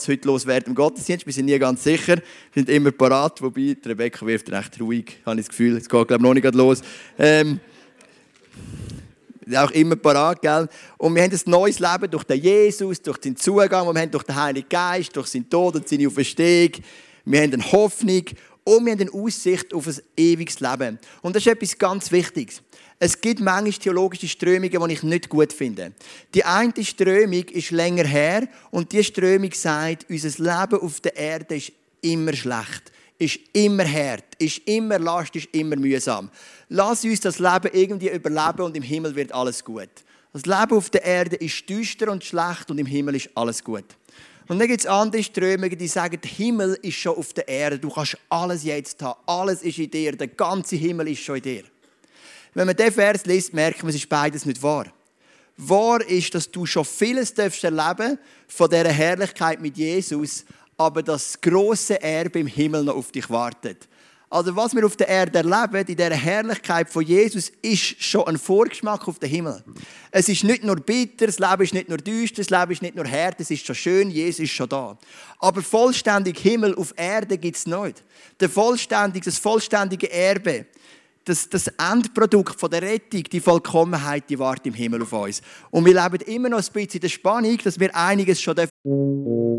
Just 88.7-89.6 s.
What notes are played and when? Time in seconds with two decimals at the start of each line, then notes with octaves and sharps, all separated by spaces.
88.86 C#3
89.25 A#2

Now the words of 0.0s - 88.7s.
es heute los während dem Gottesdienst, wir sind nie ganz sicher, wir sind immer parat, wobei Rebecca wirft recht ruhig, habe ich das Gefühl, es geht glaube ich noch nicht los. Ähm, auch immer parat, gell? Und wir haben ein neues Leben durch den Jesus, durch den Zugang, wir haben durch den Heiligen Geist, durch seinen Tod und seine Auferstehung. Wir haben eine Hoffnung und wir haben eine Aussicht auf ein ewiges Leben. Und das ist etwas ganz Wichtiges. Es gibt manchmal theologische Strömungen, die ich nicht gut finde. Die eine Strömung ist länger her und die Strömung sagt, unser Leben auf der Erde ist immer schlecht, ist immer hart, ist immer last, ist immer mühsam. Lass uns das Leben irgendwie überleben und im Himmel wird alles gut. Das Leben auf der Erde ist düster und schlecht und im Himmel ist alles gut. Und dann gibt es andere Strömungen, die sagen, der Himmel ist schon auf der Erde. Du kannst alles jetzt haben. Alles ist in dir. Der ganze Himmel ist schon in dir. Wenn man diesen Vers liest, merkt man, es ist beides nicht wahr. Wahr ist, dass du schon vieles darfst erleben von dieser Herrlichkeit mit Jesus, aber das große Erbe im Himmel noch auf dich wartet. Also was wir auf der Erde erleben, in dieser Herrlichkeit von Jesus, ist schon ein Vorgeschmack auf den Himmel. Es ist nicht nur bitter, das Leben ist nicht nur düster, das Leben ist nicht nur hart, es ist schon schön, Jesus ist schon da. Aber vollständig Himmel auf Erde gibt es nicht. Der vollständig, das vollständige Erbe, das, das Endprodukt von der Rettung, die Vollkommenheit, die wartet im Himmel auf uns. Und wir leben immer noch ein bisschen in der Spannung, dass wir einiges schon haben